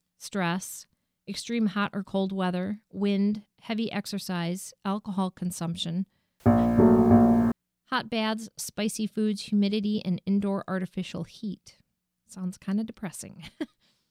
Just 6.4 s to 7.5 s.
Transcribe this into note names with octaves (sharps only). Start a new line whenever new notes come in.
A#1
A#2 F#3 A3
A#1